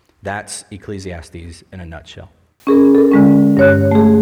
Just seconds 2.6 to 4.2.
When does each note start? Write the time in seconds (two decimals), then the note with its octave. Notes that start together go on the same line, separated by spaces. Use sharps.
2.67 C#4 G#4 A#4
2.95 A4 A#4
3.12 D3 G#3 C#4
3.57 G2 C#5 F#6
3.91 A3 G#4